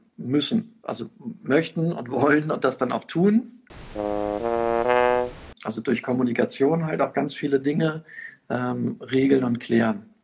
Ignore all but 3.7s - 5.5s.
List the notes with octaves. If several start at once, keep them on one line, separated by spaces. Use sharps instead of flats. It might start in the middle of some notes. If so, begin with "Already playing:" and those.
G#2
A#2
B2